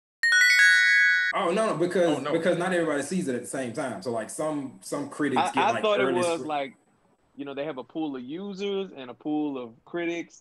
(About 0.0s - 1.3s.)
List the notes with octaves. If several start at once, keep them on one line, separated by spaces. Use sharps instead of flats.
A#6
F#6
B6
C#7
G#6